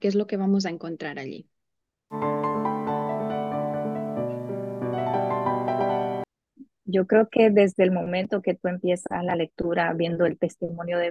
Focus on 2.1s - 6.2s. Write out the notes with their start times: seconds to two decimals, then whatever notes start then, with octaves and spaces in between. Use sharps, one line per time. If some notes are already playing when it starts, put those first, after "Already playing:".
Already playing: D3 A3 A5 B5 C6
2.22 D3 A5 C6
2.44 A5 C6
2.55 A3
2.65 G5 B5
2.86 D3 F#5 A5
3.09 E5
3.20 A3
3.30 D5 F#5
3.52 D3 D5 F#5
3.74 D5 F#5
3.84 A3
3.95 E5
4.17 B2 D5
4.49 G3
4.82 B2 D5
4.93 F#5
4.98 E5
5.06 A5
5.14 G3 E5 G5
5.30 A5 C6
5.46 B2 G5 B5
5.68 E5 G5
5.79 G3 G5
5.89 F#5 A5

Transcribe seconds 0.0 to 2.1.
¿Qué es lo que vamos a encontrar allí?